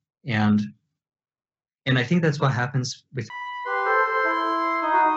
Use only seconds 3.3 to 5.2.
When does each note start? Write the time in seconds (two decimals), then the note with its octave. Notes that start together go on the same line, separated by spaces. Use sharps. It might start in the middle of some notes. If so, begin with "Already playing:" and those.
Already playing: B5
3.65 G4 B4 C6
3.85 A4 C5
4.05 A4 C5
4.24 E4
4.82 D#4 D#6
4.93 F#4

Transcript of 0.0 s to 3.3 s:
and and I think that's what happens with